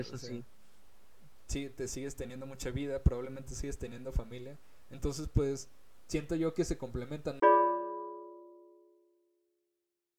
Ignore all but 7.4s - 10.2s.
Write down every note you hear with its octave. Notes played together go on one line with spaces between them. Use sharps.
F4 G#4 C#5 D5 B5 D6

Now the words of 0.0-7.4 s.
Sí, eso sí. Sí, te sigues teniendo mucha vida, probablemente sigues teniendo familia. Entonces pues siento yo que se complementan.